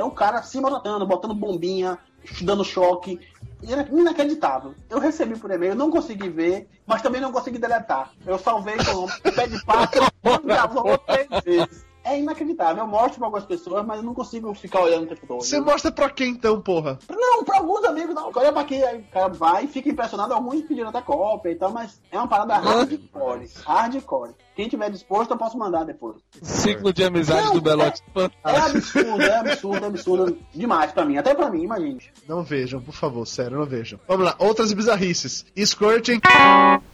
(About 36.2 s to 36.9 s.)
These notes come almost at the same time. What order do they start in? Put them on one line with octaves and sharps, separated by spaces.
F#4 B4 D4 C#4 G3